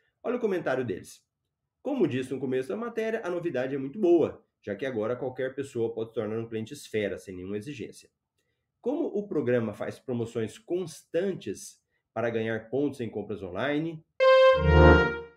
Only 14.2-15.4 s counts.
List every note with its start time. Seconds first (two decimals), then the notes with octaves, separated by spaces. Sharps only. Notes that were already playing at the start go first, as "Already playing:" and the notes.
Already playing: C5
14.55 D#2 D3 F3 A#4